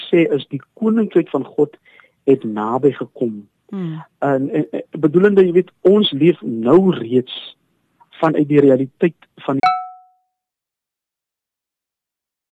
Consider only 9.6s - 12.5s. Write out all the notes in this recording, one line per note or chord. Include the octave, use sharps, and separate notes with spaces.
F#5 E6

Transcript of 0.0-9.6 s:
sê is die koninkryk van God het naby gekom. Hmm. En, en bedoelende jy weet ons leef nou reeds vanuit die realiteit van